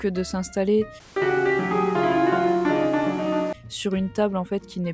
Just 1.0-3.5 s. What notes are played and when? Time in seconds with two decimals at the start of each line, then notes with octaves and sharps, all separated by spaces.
1.16 G4
1.21 C#3 F#4
1.46 G4
1.59 F#3 G4
1.71 G#4
1.95 C#3 F4
2.03 E4
2.11 F4
2.27 F#4
2.32 F#3 F4
2.65 D4
2.69 C#3 D#4
2.93 D4
3.06 F#3
3.18 D#4
3.32 D4